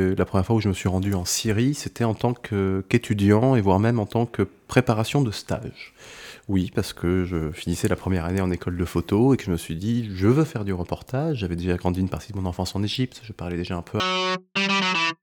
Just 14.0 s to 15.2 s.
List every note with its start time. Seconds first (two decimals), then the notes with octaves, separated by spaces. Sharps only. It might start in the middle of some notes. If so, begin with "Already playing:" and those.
Already playing: F#3
14.56 G3
14.69 G3
14.82 F#3
14.95 E3